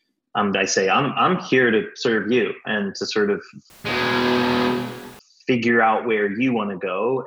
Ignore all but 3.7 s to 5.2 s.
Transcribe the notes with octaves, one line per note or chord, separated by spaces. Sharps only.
B2 G#3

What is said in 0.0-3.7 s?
um, I say, I'm, I'm here to serve you and to sort of